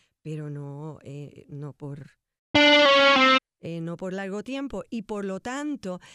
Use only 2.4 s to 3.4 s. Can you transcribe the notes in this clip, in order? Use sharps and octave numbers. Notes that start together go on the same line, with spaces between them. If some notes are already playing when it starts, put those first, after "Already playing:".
D4
C#4
C4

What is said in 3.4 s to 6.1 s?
no por largo tiempo, y por lo tanto